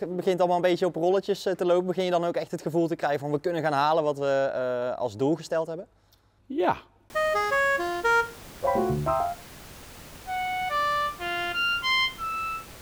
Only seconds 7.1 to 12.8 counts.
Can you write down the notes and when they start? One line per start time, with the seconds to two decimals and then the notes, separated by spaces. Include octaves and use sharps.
7.15 D#5
7.35 G#4
7.51 C#5
7.79 F4
8.04 A#4
8.63 C5 C#5 F5 G5 B5
8.75 A3 F4 F#4
8.89 D2
9.06 E5 G5 A#5 C6 D#6 E6
9.20 F5
10.28 F#5
10.70 D5
11.20 F4
11.54 F6
11.83 C6
12.20 E6